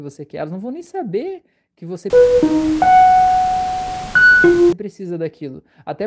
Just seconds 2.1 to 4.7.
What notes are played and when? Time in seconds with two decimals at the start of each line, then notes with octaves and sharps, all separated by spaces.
2.13 B4
2.43 D#4
2.82 F#5
4.15 F#6
4.44 F4